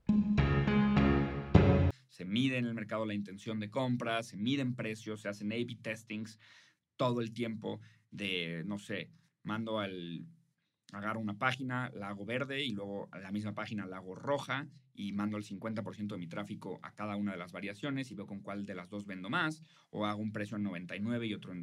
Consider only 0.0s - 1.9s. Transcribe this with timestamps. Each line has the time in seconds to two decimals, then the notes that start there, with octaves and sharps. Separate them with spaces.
0.09 G#3
0.37 C#2 C#3
0.67 G#3
0.96 C#2 C#3
1.54 F2 C#3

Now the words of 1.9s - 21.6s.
se mide en el mercado la intención de compra, se miden precios, se hacen A-B testings todo el tiempo de, no sé, mando al, agarro una página, la hago verde y luego la misma página la hago roja y mando el 50% de mi tráfico a cada una de las variaciones y veo con cuál de las dos vendo más, o hago un precio en 99 y otro en